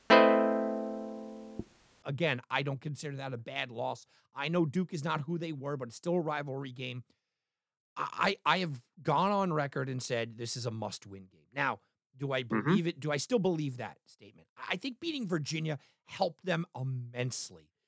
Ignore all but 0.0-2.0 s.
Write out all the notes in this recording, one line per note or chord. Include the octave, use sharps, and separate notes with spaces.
A3 C4 E4 B4 C5 D#5